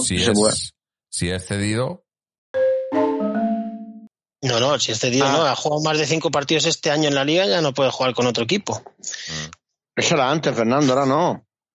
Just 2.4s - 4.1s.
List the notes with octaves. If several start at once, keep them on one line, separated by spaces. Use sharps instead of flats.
C5
C#4 D#4 A4 D#5 A5 C6
G#3
A3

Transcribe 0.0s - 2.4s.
si, Se es, puede. si es cedido,